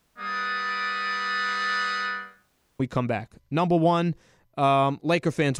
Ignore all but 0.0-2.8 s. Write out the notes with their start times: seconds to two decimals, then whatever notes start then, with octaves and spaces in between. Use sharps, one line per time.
0.19 G3 A#3 B4 D5 F#5 D#6